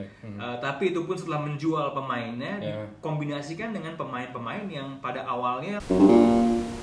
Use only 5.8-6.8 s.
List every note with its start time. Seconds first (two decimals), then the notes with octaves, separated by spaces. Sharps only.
5.90 F#2
5.99 G2
6.09 A#2